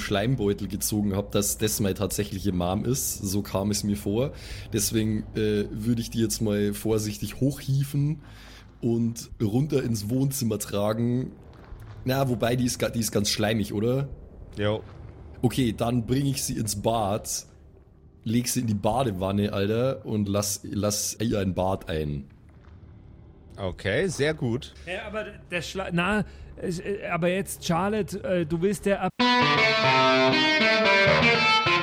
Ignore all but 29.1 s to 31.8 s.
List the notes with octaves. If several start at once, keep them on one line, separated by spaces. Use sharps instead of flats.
B3
D3
A3
C3
D#4
A3
G3
D#2
A#3
A4
F3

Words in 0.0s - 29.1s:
Schleimbeutel gezogen habe, dass das meine tatsächliche Mom ist. So kam es mir vor. Deswegen äh, würde ich die jetzt mal vorsichtig hochhieven und runter ins Wohnzimmer tragen. Na, wobei die ist, die ist ganz schleimig, oder? Jo. Okay, dann bringe ich sie ins Bad, leg sie in die Badewanne, Alter, und lass, lass ihr ein Bad ein. Okay, sehr gut. Ja, aber der Schla Na, äh, aber jetzt, Charlotte, äh, du willst der